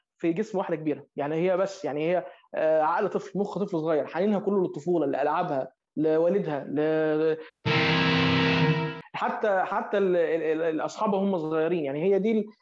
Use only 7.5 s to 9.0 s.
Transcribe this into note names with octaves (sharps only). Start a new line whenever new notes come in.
E3 C4 E4 A#4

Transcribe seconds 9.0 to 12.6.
حتى حتى ال- ال- ال- أصحابها هم صغيرين. يعني هي دي